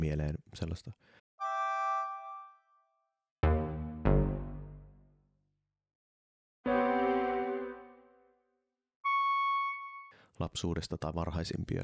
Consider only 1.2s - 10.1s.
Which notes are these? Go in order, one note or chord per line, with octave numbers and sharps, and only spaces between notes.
E5 G5 D6
D#2
G1
A1 B3 C4 G4 C#5 F#5
C#6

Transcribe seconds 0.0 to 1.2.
mieleen sellaista